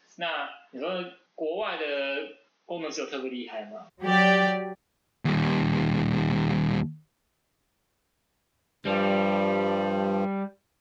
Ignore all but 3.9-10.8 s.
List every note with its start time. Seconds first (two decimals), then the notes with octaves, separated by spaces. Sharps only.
4.02 F#3 G4 D5
5.25 D#2 G3
8.85 G2 F3 G3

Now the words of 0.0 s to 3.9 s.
那你说国外的工程师有特别厉害吗？